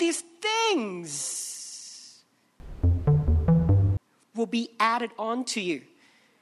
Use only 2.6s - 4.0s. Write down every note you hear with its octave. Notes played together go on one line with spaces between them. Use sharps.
F2
D3
D#2
E3
G2